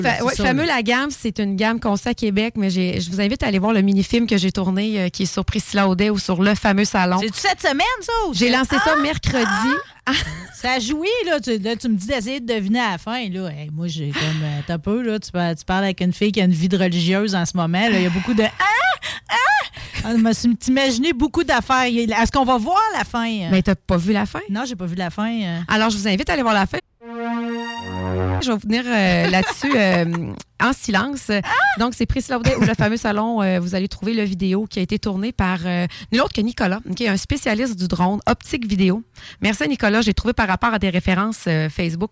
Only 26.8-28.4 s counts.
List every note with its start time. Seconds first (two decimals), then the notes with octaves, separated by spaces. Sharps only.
27.00 A#3
27.41 A#5
27.76 F#2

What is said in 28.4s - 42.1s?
Je vais venir euh, là-dessus euh, en silence. Donc, c'est Priscilla Audet ou le fameux salon. euh, vous allez trouver la vidéo qui a été tournée par euh, nul autre que Nicolas, qui est un spécialiste du drone, optique vidéo. Merci à Nicolas. J'ai trouvé par rapport à des références euh, Facebook.